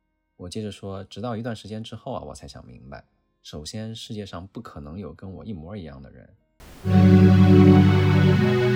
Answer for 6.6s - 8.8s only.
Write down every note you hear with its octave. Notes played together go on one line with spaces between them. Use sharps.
G2 D3 F#3 F#4
B2 G#3 F#4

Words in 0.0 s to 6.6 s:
我接着说，直到一段时间之后啊，我才想明白，首先世界上不可能有跟我一模一样的人，